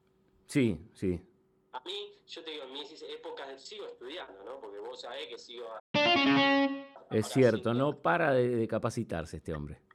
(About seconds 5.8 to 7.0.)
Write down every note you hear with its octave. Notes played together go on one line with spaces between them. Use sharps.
D4
F4
C#4
C#3
C#4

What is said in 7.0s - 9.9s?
es cierto, no para de, capacitarse este hombre.